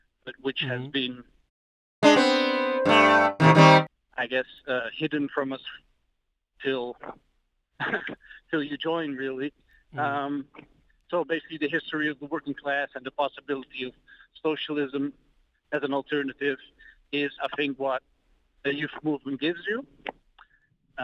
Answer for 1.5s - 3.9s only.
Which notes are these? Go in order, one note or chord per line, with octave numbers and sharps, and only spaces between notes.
G#3 D4
B3 C4
G2 A3
A2 C3 D#3
D#3 G3 C4